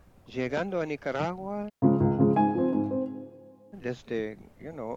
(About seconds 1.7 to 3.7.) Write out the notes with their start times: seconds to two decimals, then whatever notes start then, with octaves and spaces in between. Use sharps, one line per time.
1.82 C#3 F3 G#3
2.00 C#2
2.18 C#3 F3 G#3
2.36 G#2 G#5
2.55 F3 C4
2.73 G#2
2.91 C4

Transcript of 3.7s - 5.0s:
desde you know,